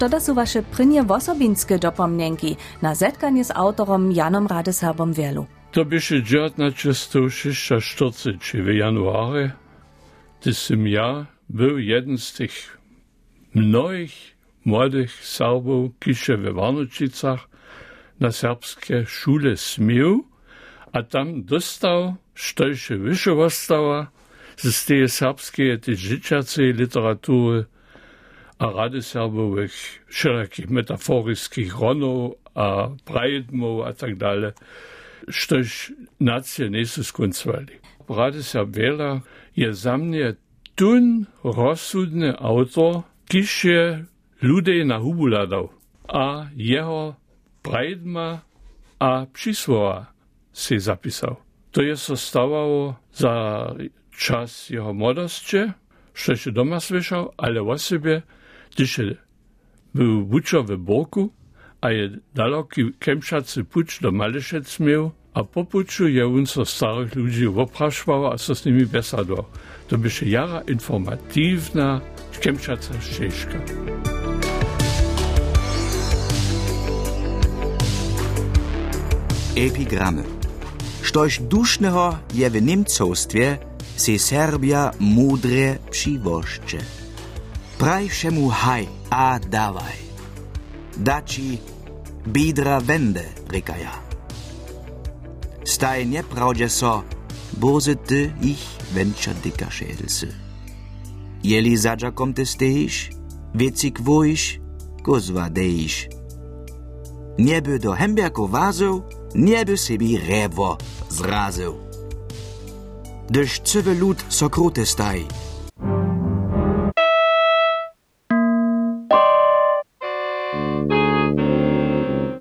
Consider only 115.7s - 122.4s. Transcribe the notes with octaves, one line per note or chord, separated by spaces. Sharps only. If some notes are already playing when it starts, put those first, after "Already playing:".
G1 C3 F3 G3
E2 G2
F1 D#2 F3 G3 G#3
E5
A#3
D5 D#5 G5 C6
F#4 C5 D5
D2
D#4 F#4 G#4
D#3 F#3 C4
C#2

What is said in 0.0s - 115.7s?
to da su wasze prynie wosobinskie dopomnienki na zetkanie z autorom Janom Radesherbom Wielu. To byše 1946 w januarze, gdy sam ja był jeden z tych mnogich młodych Serbów, kisze we Warnočicach na serbskie szule smił, a tam dostał, što się wyższe została, z tej serbskiej, tej życiacej literatury, rade se v širokih metaforijskih ronov, a prajedmov, a tak dalje, štož nacije nisu skoncvali. Rade se Bela je za mnje tun rozsudni avtor, ki je ljudi na hubu ladal, a jeho prajedma a přislova si zapisal. To je sostavao za čas jeho mladosti, što je doma slyšal, ale o sebe– Tiše bil bučo v boku, a je daloki kemšaci puč do malešec imel, a po puču je on so starih ljudi oprašval, a so s njimi besadal. To bi še jara informativna kemšaca šeška. Epigrame. Štož dušného je v Nemcovstvě si Serbia mudre přivošče. Prai Shemu Hai A Dawai. Daci Bidra Wende Rikaya. Stai nie praudzieso, te ich węcza dyka schädelse. Jeli zadża kontestejsz, wiecik wojsz, kozwa dejsz. Nie by do hemberko wazył, niebe sebi siebie rewo zrazył. Dyż cywy so Sokrates staj,